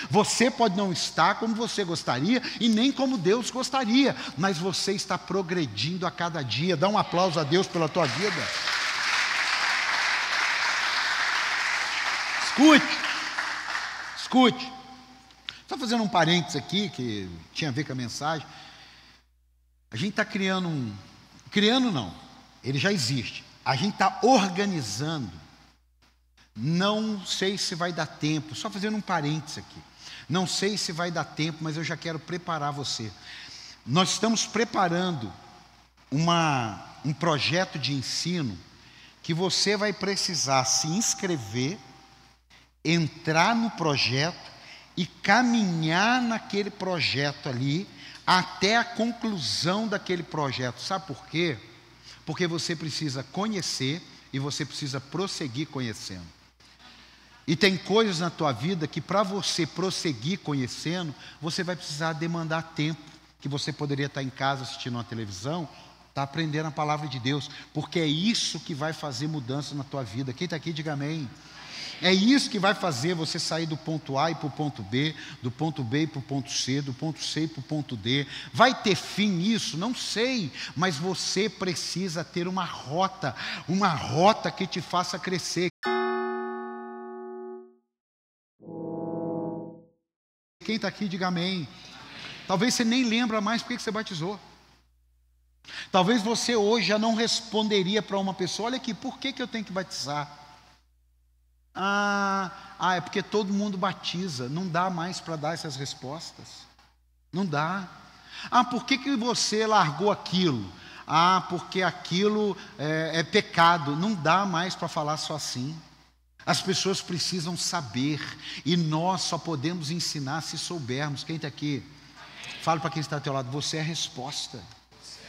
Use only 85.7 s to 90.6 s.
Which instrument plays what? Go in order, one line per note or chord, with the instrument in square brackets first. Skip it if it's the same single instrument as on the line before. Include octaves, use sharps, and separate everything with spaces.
[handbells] A#3 F#4 G#5 D#6 F#6 A6
[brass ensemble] A#1 G#2 C3 D#3 E3